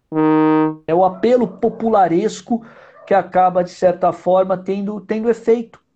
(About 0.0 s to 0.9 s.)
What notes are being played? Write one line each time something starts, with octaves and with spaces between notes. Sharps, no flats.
D#3